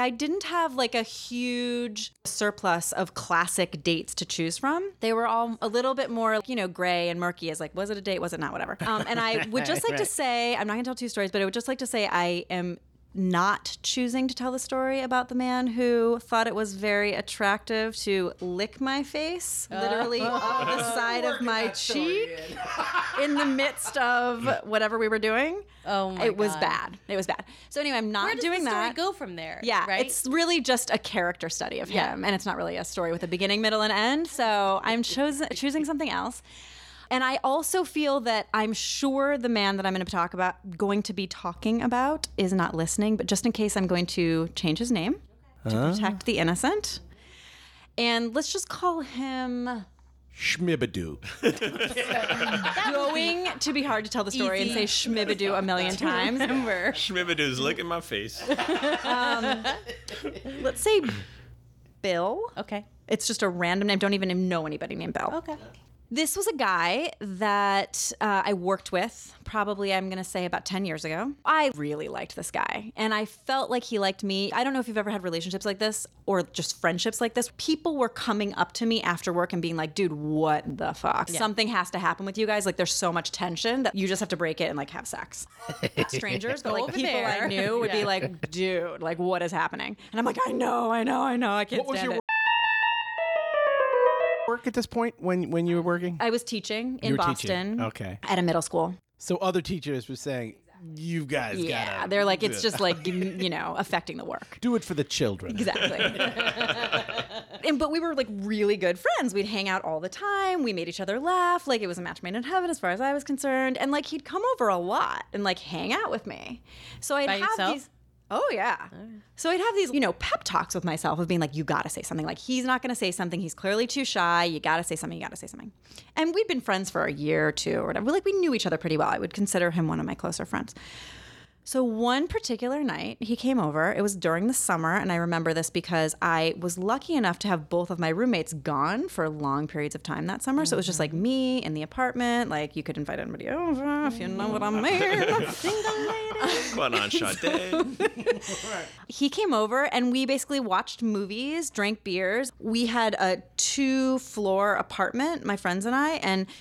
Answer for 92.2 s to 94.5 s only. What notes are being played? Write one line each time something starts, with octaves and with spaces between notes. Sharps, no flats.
A5
A#5
A5
A#5
E5
D#5
D5
C#5
C5
B4
D#5
E5